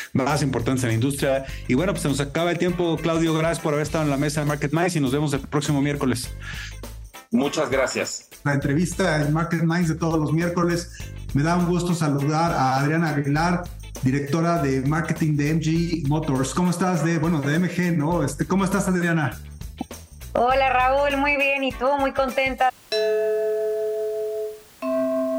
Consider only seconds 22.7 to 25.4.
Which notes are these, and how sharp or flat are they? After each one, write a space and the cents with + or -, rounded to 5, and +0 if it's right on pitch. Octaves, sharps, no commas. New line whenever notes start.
A4 -45 E5 +0
C4 +0 E5 -20 C#6 -35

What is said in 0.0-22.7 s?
más importantes en la industria, y bueno, pues se nos acaba el tiempo, Claudio, gracias por haber estado en la mesa de Market Minds y nos vemos el próximo miércoles. Muchas gracias. La entrevista en Market Minds de todos los miércoles. Me da un gusto saludar a Adriana Aguilar, directora de marketing de MG Motors. ¿Cómo estás? De, bueno, de MG, ¿no? Este, ¿Cómo estás, Adriana? Hola Raúl, muy bien. ¿Y tú? Muy contenta